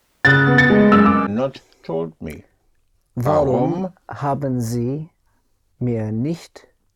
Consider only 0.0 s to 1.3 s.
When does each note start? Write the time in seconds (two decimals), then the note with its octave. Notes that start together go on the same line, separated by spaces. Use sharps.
0.25 C#3 F#6 A6
0.47 B3
0.58 A6 C#7
0.70 G#3
0.92 F#2 E6
1.05 D6